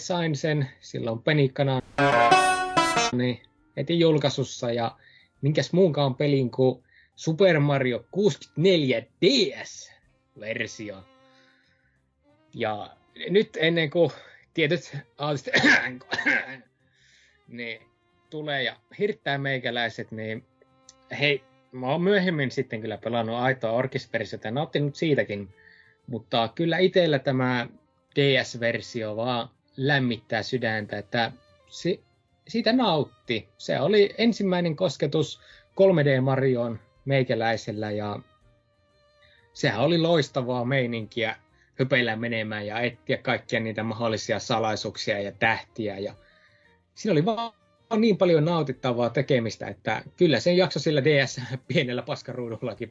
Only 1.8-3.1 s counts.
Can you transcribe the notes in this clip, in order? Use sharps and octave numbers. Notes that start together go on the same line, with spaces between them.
C#3
A#2
F#4
E4
A#3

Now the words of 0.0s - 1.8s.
sain sen silloin penikkana